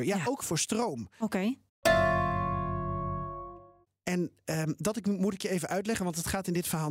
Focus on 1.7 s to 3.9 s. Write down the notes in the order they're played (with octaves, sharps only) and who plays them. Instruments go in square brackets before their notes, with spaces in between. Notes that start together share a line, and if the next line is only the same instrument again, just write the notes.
[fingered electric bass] G1 F#2 A#2 [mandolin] F4 [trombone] C#5 [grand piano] E5